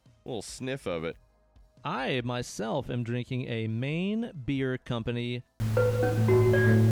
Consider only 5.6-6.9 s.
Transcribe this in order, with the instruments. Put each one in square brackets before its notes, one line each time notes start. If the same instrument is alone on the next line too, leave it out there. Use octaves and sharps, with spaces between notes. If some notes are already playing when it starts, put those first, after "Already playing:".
Already playing: [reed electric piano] A2
[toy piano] B4
C#4
[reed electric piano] A2
[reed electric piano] G2 [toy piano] F#4
[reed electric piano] A2
[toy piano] D5
[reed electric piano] A2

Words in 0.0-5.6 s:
little sniff of it. I myself am drinking a Maine Beer Company